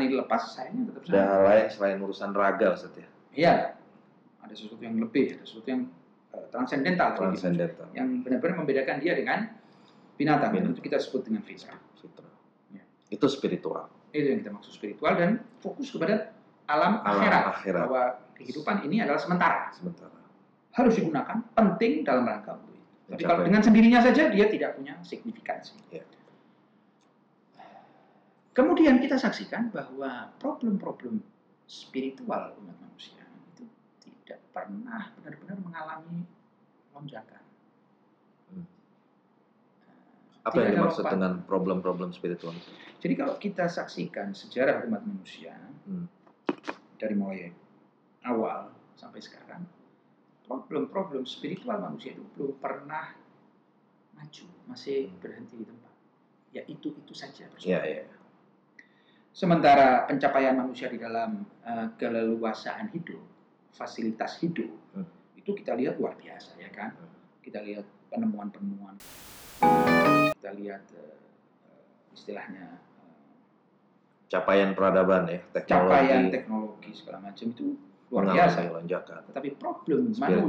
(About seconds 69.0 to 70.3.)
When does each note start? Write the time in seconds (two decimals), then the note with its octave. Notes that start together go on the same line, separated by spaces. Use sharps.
69.63 D#2 F#3 G#3 B3 G#5
69.87 E2 D5
70.05 D3 D#5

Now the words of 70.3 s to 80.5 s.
kita lihat eh, istilahnya eh, Capaian peradaban ya, teknologi. capaian teknologi segala macam itu luar biasa. lonjakan. Tetapi problem Spiritual.